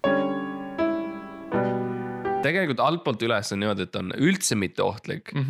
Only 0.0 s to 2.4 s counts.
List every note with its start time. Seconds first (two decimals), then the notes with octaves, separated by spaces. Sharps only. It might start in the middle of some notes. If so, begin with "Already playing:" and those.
0.04 D3 G3 C#4 C#5
0.78 E4
1.52 B2 G3 B3
2.25 G4